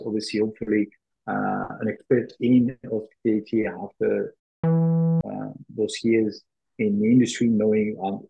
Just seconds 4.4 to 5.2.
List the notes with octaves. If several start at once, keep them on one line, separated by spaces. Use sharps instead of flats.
E3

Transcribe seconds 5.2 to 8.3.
uh, those years in the industry, knowing um,